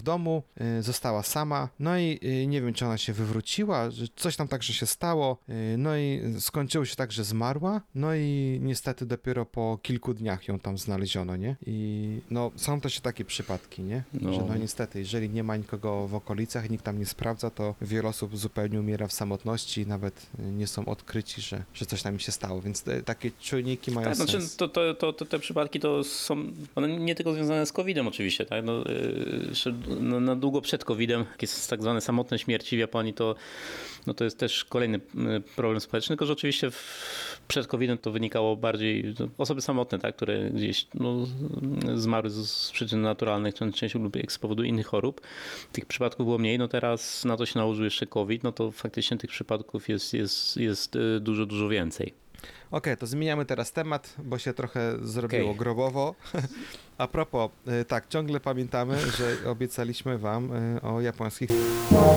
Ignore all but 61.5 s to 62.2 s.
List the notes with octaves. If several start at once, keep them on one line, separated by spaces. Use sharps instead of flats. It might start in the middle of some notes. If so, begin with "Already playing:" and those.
Already playing: A#2
F2 D#3 G#3